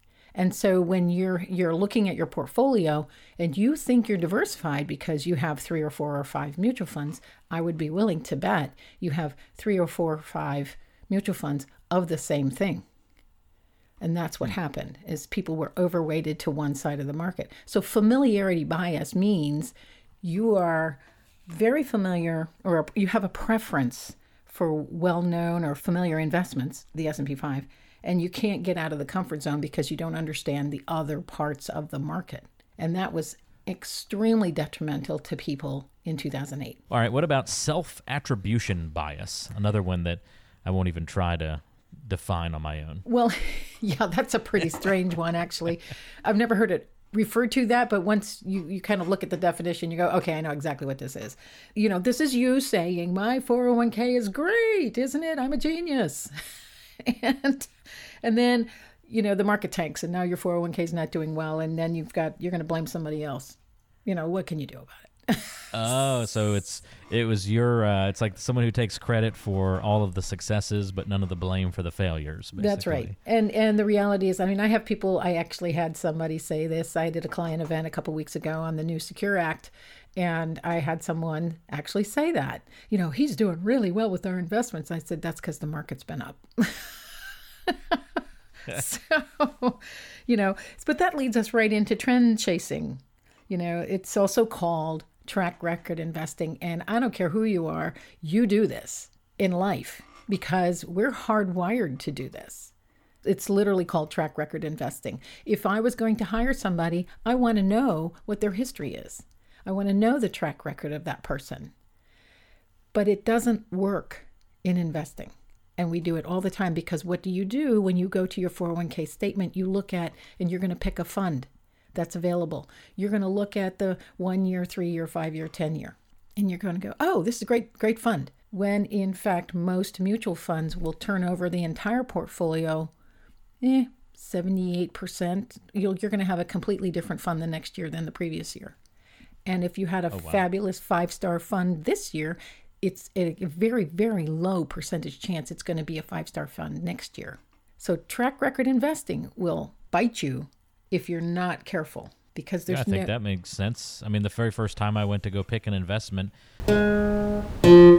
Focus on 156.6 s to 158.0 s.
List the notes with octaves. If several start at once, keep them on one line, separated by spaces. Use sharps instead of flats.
G#3
F3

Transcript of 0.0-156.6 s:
And so when you're you're looking at your portfolio and you think you're diversified because you have 3 or 4 or 5 mutual funds, I would be willing to bet you have 3 or 4 or 5 mutual funds of the same thing. And that's what hmm. happened is people were overweighted to one side of the market. So familiarity bias means you are very familiar or you have a preference for well-known or familiar investments, the S&P 5, and you can't get out of the comfort zone because you don't understand the other parts of the market. And that was extremely detrimental to people in 2008. All right, what about self attribution bias? Another one that I won't even try to define on my own. Well, yeah, that's a pretty strange one, actually. I've never heard it referred to that, but once you, you kind of look at the definition, you go, okay, I know exactly what this is. You know, this is you saying, my 401k is great, isn't it? I'm a genius. and and then you know the market tanks and now your 401k is not doing well and then you've got you're going to blame somebody else you know what can you do about it oh so it's it was your uh, it's like someone who takes credit for all of the successes but none of the blame for the failures basically. that's right and and the reality is i mean i have people i actually had somebody say this i did a client event a couple weeks ago on the new secure act and I had someone actually say that, you know, he's doing really well with our investments. I said, that's because the market's been up. so, you know, but that leads us right into trend chasing. You know, it's also called track record investing. And I don't care who you are, you do this in life because we're hardwired to do this. It's literally called track record investing. If I was going to hire somebody, I want to know what their history is. I want to know the track record of that person. But it doesn't work in investing. And we do it all the time because what do you do when you go to your 401k statement? You look at and you're going to pick a fund that's available. You're going to look at the one year, three year, five year, 10 year, and you're going to go, oh, this is a great, great fund. When in fact, most mutual funds will turn over the entire portfolio, eh, 78%. You'll, you're going to have a completely different fund the next year than the previous year. And if you had a oh, wow. fabulous five star fund this year, it's a very, very low percentage chance it's going to be a five star fund next year. So, track record investing will bite you if you're not careful because there's yeah, I think no- that makes sense. I mean, the very first time I went to go pick an investment,